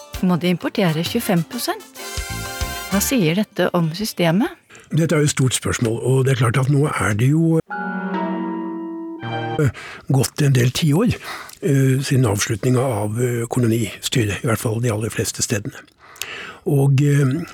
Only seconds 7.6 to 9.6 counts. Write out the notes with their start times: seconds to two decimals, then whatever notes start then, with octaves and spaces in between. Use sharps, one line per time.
7.70 F#3 G3 A#3 G#5 F6 F#6
8.14 E4 A#5
9.23 A#2 D#3 G5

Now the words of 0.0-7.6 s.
må de importere 25% Hva sier dette om systemet? Dette er jo et stort spørsmål, og det er klart at nå er det jo